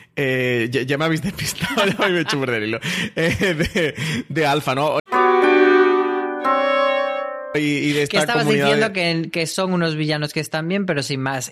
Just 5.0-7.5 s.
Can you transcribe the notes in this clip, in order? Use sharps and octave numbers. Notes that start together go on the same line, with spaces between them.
B3 F#4 G4 C#5 D6
D4 G5
C4 C#5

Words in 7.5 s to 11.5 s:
Y, y de esta que estabas comunidad diciendo de... que, que, son unos villanos que están bien, pero sin más.